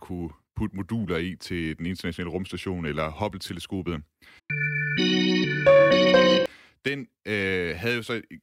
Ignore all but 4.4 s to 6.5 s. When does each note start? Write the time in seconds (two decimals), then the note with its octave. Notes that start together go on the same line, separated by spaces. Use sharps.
4.50 D3
4.97 F#3 B3 D#4 F#4
5.44 D3
5.66 C#5
5.91 F#3 B3 D#4 F#4 C#5
6.14 C5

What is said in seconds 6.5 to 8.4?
Den øh, havde jo så